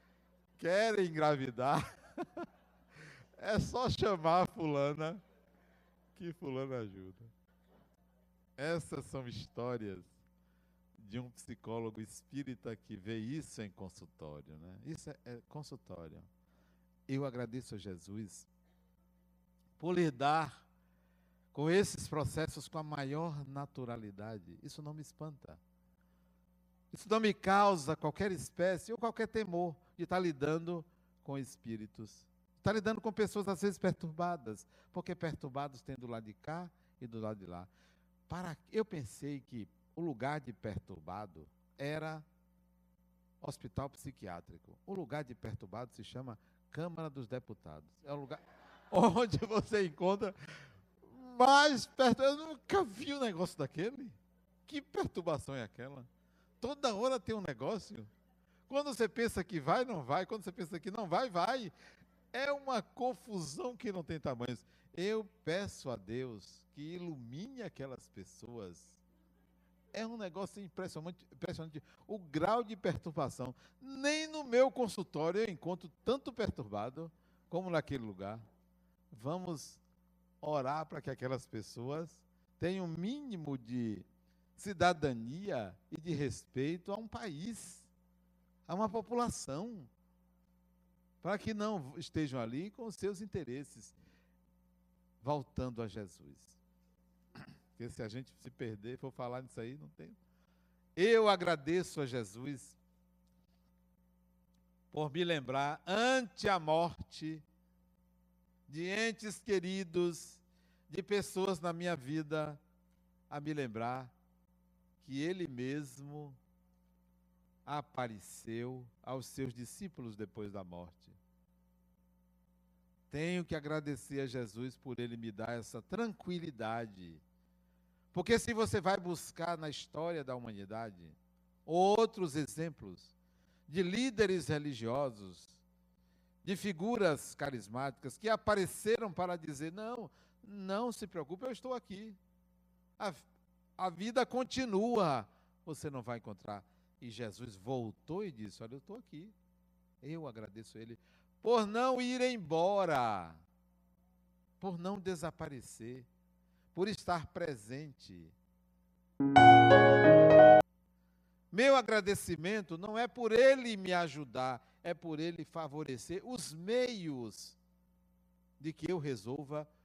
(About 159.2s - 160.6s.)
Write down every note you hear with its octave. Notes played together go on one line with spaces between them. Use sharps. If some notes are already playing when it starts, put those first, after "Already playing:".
Already playing: C#3
A#2 F#5
G#3 C#5
D#3 D#5
D#5
G#3 F#5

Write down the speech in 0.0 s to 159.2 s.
querem engravidar? é só chamar a fulana que fulana ajuda. Essas são histórias de um psicólogo espírita que vê isso em consultório, né? Isso é, é consultório. Eu agradeço a Jesus por lidar com esses processos com a maior naturalidade. Isso não me espanta. Isso não me causa qualquer espécie ou qualquer temor de estar lidando com espíritos. Estar lidando com pessoas às vezes perturbadas, porque perturbados tem do lado de cá e do lado de lá. Para, eu pensei que o lugar de perturbado era hospital psiquiátrico. O lugar de perturbado se chama Câmara dos Deputados. É o lugar onde você encontra mais perto. Eu nunca vi um negócio daquele. Que perturbação é aquela? Toda hora tem um negócio. Quando você pensa que vai, não vai. Quando você pensa que não vai, vai. É uma confusão que não tem tamanhos. Eu peço a Deus que ilumine aquelas pessoas. É um negócio impressionante, impressionante. O grau de perturbação. Nem no meu consultório eu encontro tanto perturbado como naquele lugar. Vamos orar para que aquelas pessoas tenham um mínimo de cidadania e de respeito a um país, a uma população para que não estejam ali com os seus interesses, voltando a Jesus. Porque se a gente se perder, for falar nisso aí, não tem. Eu agradeço a Jesus por me lembrar, ante a morte, de entes queridos, de pessoas na minha vida, a me lembrar que Ele mesmo apareceu aos seus discípulos depois da morte. Tenho que agradecer a Jesus por ele me dar essa tranquilidade. Porque se você vai buscar na história da humanidade outros exemplos de líderes religiosos, de figuras carismáticas que apareceram para dizer: não, não se preocupe, eu estou aqui. A, a vida continua. Você não vai encontrar. E Jesus voltou e disse: Olha, eu estou aqui. Eu agradeço a Ele por não ir embora, por não desaparecer, por estar presente.